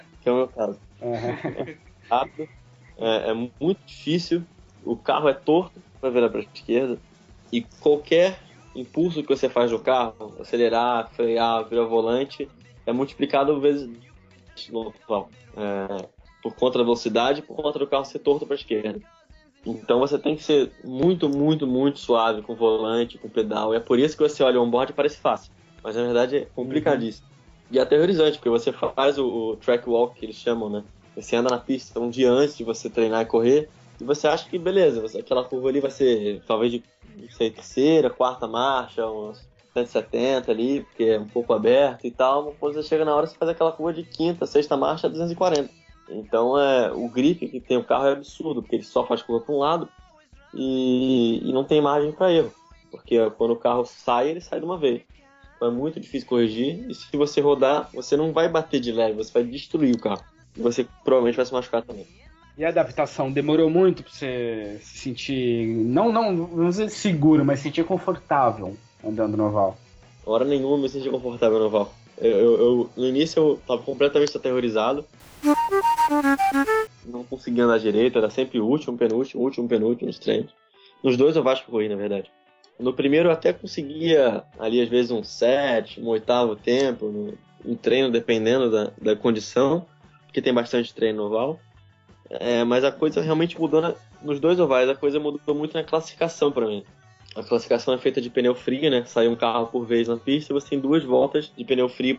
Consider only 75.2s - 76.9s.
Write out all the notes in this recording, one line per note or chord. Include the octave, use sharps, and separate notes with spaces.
D4
A#5
G4
A#5
A#5
D4
C#4
G5
C#4
A4